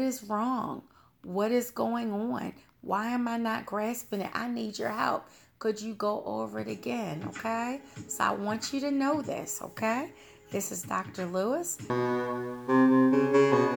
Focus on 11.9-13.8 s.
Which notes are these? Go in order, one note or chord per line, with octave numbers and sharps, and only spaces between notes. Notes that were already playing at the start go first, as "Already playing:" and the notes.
Already playing: B2
C3
C3
C#3
C#3
B2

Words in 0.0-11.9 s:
is wrong? What is going on? Why am I not grasping it? I need your help. Could you go over it again? Okay. So I want you to know this. Okay. This is Dr. Lewis